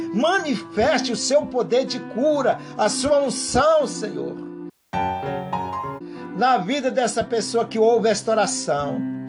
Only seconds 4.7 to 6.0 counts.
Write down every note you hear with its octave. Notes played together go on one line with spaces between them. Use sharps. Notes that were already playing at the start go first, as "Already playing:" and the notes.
F#2 G5 A5
C#3 F#3
F#2 G#5 A#5
A#5 C6
C#3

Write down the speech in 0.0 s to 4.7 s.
Manifeste o seu poder de cura, a sua unção, Senhor,